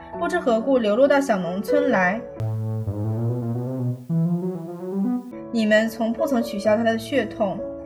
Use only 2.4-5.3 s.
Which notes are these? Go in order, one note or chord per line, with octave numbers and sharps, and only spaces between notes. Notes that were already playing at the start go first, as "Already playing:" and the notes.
Already playing: A2
G2
G#2
A2
A#2
B2
A#2
B2
C3
B2
E3
F3
F#3
E3
F3
F#3
G3
B3